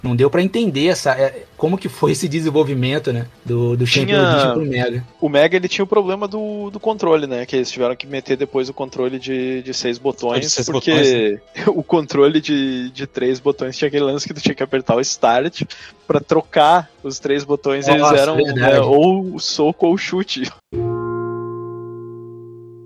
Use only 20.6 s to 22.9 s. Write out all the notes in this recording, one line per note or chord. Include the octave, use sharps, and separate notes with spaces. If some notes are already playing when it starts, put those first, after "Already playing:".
A#2 F4 G#4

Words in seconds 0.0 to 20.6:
Não deu pra entender essa, é, como que foi esse desenvolvimento, né? Do, do Champion Tinha- Edition pro Mega. O Mega ele tinha o problema do, do controle, né? Que eles tiveram que meter depois o controle de, de seis botões, De seis porque botões, o controle de, de três botões tinha aquele lance que tu tinha que apertar o Start pra trocar os três botões. eles Nossa, eram verdade. né, ou o soco ou o chute.